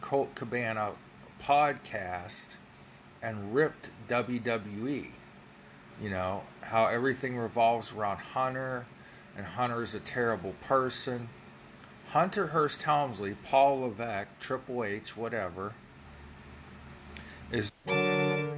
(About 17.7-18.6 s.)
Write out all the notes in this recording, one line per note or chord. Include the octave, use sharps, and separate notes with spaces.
D3 F#3 A#4 A5 D6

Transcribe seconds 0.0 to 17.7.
Colt Cabana podcast and ripped WWE. You know how everything revolves around Hunter, and Hunter is a terrible person. Hunter Hearst Helmsley, Paul Levesque, Triple H, whatever is